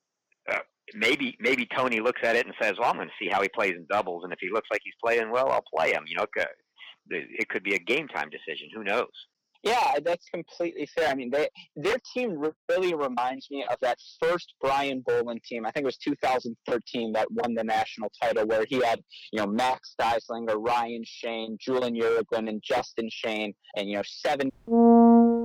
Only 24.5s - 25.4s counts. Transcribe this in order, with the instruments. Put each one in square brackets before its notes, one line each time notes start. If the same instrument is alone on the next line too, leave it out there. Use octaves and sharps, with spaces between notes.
[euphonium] A#3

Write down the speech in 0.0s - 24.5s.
Uh, maybe maybe Tony looks at it and says, "Well, I'm going to see how he plays in doubles, and if he looks like he's playing well, I'll play him." You know, it could be a game time decision. Who knows? Yeah, that's completely fair. I mean, they, their team really reminds me of that first Brian Boland team. I think it was 2013 that won the national title, where he had you know Max Styslinger, Ryan Shane, Julen Uriguen, and Justin Shane, and you know seven